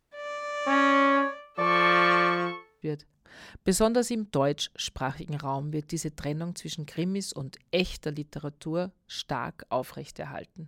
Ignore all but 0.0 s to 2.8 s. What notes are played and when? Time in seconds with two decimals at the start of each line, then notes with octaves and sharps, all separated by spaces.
0.16 D5
0.67 C#4 C#5
1.59 F3 A4 D5 C#6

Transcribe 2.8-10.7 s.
wird. Besonders im deutschsprachigen Raum wird diese Trennung zwischen Krimis und echter Literatur stark aufrechterhalten.